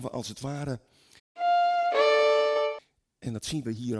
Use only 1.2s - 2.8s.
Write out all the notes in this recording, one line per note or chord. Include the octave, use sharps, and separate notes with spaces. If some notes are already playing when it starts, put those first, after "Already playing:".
F5
A4 D5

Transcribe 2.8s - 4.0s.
en dat zien we hier